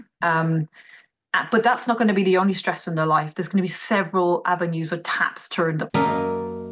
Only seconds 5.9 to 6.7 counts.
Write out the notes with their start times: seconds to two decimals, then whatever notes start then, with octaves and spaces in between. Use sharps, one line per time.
5.94 F#2 A#3 A#4 D#5 E5 A5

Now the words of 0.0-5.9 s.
Um, uh, but that's not going to be the only stress in their life. There's going to be several avenues or taps turned